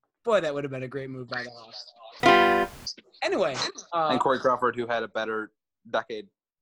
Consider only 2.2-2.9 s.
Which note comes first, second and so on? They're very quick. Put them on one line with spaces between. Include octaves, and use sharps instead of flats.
B3 F4 G3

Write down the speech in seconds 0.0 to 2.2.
Boy, that would have been a great move by the Hawks.